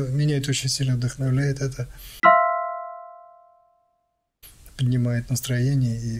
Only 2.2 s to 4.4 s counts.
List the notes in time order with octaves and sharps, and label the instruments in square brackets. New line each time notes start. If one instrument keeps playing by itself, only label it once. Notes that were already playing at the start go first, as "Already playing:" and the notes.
[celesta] E5 F5 C6 E6 F6 B6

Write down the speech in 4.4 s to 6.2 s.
поднимает настроение, и,